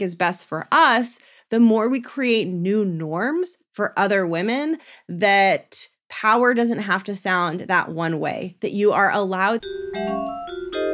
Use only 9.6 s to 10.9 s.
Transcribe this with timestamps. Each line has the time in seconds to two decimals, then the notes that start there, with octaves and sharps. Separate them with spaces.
9.63 F#4 G4
9.93 F#3 G#3 G4 E5 F#5
10.08 C#4 E5 F5 C#6
10.27 F5 E6
10.47 F4 F#4
10.73 D#4 F4 G4 A4 C5 D#5